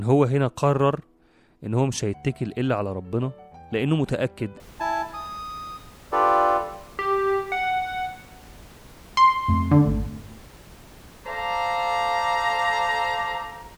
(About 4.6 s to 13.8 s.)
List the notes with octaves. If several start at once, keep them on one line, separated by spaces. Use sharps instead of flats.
E4 G#5 A5
D#6
D4 F4 G4 A4 B4 D5
G4
F#5
C6
F2 A3
D3
G#1 A3
A4 C5 D5 F5 A#5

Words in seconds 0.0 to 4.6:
هو هنا قرر إن هو مش هيتكل إلا على ربنا لأنه متأكد